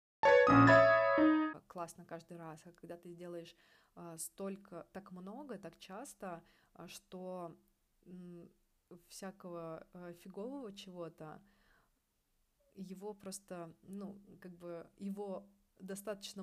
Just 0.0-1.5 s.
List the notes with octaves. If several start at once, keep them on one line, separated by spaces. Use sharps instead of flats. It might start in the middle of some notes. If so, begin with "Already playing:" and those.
B4 C#5 A5
A#1 C#4 D#6
C#5 E5 B5 G#6 A6
D#4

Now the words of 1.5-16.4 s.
классно каждый раз, а когда ты делаешь столько, так много, так часто, что всякого фигового чего-то, его просто, ну, как бы его достаточно